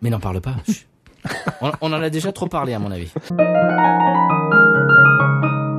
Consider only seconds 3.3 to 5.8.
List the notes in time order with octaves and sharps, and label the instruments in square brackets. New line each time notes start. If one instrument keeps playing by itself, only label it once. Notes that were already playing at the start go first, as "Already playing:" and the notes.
Already playing: [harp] F3
D#4 D#5
F5
F3
F#5
A#5
C#4 G#5
A#5
C#4
B5
D#3 D#6
G#3 F6
C#3 F#6
F6
C#3
D#6
C#3 C#6
D#4 D#6